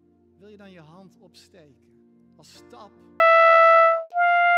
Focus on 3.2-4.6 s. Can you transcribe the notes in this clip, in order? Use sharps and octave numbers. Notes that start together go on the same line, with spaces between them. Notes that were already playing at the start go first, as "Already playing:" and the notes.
Already playing: E5
F5